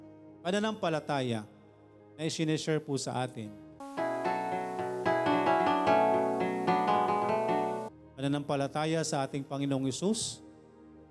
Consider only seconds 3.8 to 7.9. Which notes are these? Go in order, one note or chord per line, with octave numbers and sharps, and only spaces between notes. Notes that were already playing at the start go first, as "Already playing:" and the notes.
Already playing: C#4
B2 E4 G#4
F#3 F#4 A4
F#3
B2
B2 E4 G#4
D4 F#4
F#3
C#4 E4
F#3
B3 D4
B2 A3 C#4
B2
F#3
F#3 B3 D4
G#3 B3
B2
G#3
B2
A3
F#3 D4 F#4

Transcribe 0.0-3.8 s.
pananampalataya na isineshare po sa atin.